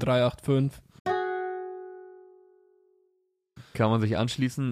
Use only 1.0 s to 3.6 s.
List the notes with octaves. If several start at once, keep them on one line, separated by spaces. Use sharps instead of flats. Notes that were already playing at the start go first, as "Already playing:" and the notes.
F#4 G#4